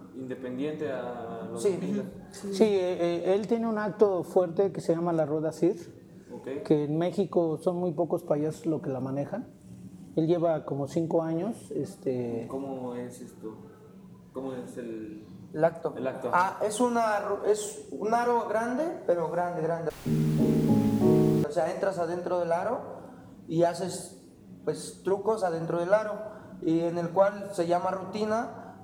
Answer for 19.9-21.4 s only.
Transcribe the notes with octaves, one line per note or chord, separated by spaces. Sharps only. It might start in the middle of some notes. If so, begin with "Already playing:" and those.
D#2 D#3 A3
D#2 D#3 A3 C#4 F#4
A2 G#3 C#4
D#3 A3 D#4 F#4